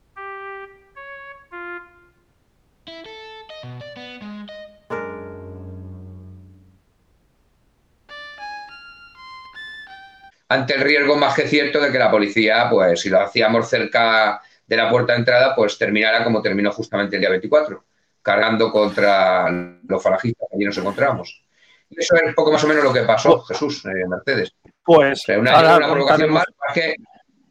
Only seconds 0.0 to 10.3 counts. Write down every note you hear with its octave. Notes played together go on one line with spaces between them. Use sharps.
G4
C#5
F4
E4
A4
D#5
B2
D5
B3
G#3
D#5
F#2 G#3 D4 A#4
D5
G#5
F6
C6
A6
G5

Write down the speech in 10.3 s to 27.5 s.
ante el riesgo más que cierto de que la policía, pues si lo hacíamos cerca de la puerta de entrada, pues terminara como terminó justamente el día 24, cargando contra los falangistas que allí nos encontramos. Eso es un poco más o menos lo que pasó, pues, Jesús, eh, Mercedes. Pues una, una provocación más, que